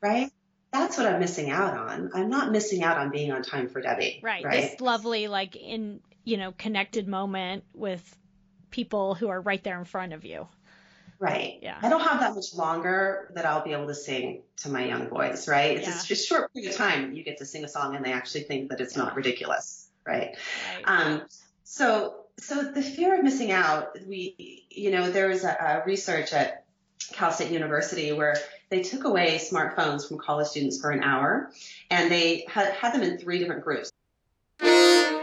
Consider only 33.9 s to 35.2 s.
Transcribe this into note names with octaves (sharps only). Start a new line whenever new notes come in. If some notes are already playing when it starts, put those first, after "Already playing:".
D4 D#4 F4 A#4 C5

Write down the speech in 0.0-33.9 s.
Right? That's what I'm missing out on. I'm not missing out on being on time for Debbie. Right. right? This lovely, like, in, you know, connected moment with people who are right there in front of you. Right. Yeah. I don't have that much longer that I'll be able to sing to my young boys, right? It's yeah. just a short period of time you get to sing a song and they actually think that it's yeah. not ridiculous, right? right. Um, so, so the fear of missing out, we, you know, there was a, a research at Cal State University where they took away smartphones from college students for an hour and they had, had them in three different groups.